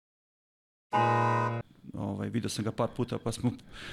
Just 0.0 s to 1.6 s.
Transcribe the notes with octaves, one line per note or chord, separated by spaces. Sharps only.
A#2 G#3 D#4 B4 G#5 B5 C6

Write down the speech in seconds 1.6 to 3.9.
ovaj, vidio sam ga par puta pa smo